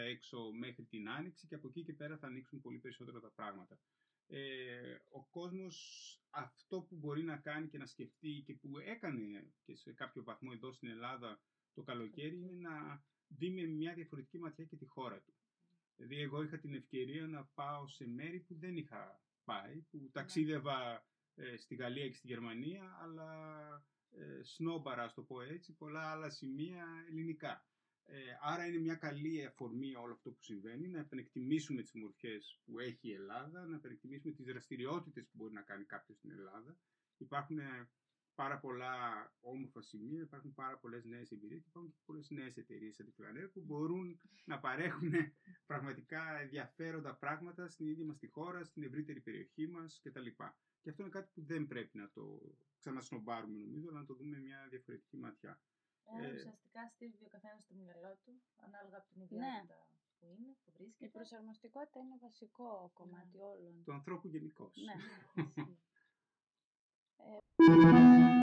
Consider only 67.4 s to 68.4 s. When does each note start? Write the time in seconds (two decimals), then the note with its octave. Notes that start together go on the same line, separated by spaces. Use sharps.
67.60 E4
67.68 E3
67.76 E4
67.84 E3
67.92 B3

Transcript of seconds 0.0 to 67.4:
έξω μέχρι την Άνοιξη και από εκεί και πέρα θα ανοίξουν πολύ περισσότερο τα πράγματα. Ε, ο κόσμος αυτό που μπορεί να κάνει και να σκεφτεί και που έκανε και σε κάποιο βαθμό εδώ στην Ελλάδα το καλοκαίρι είναι να δει με μια διαφορετική ματιά και τη χώρα του. Δηλαδή εγώ είχα την ευκαιρία να πάω σε μέρη που δεν είχα πάει, που ναι. ταξίδευα ε, στη Γαλλία και στη Γερμανία, αλλά ε, σνόμπαρα, το πω έτσι, πολλά άλλα σημεία ελληνικά. Ε, άρα είναι μια καλή αφορμή όλο αυτό που συμβαίνει, να επενεκτιμήσουμε τις μορφές που έχει η Ελλάδα, να επενεκτιμήσουμε τις δραστηριότητες που μπορεί να κάνει κάποιος στην Ελλάδα. Υπάρχουν πάρα πολλά όμορφα σημεία, υπάρχουν πάρα πολλές νέες εμπειρίες και υπάρχουν και πολλές νέες εταιρείες σαν τη Φλανέρ που μπορούν να παρέχουν πραγματικά ενδιαφέροντα πράγματα στην ίδια μας τη χώρα, στην ευρύτερη περιοχή μας κτλ. Και αυτό είναι κάτι που δεν πρέπει να το ξανασνομπάρουμε νομίζω, αλλά να το δούμε με μια διαφορετική ματιά. Ε, ε, ουσιαστικά στήριζε ο καθένας στο μυαλό του, ανάλογα από την ιδιότητα ναι. που είναι, που βρίσκεται. Η προσαρμοστικότητα είναι βασικό κομμάτι ναι. όλων. Του ανθρώπου γενικώς. Ναι. ε,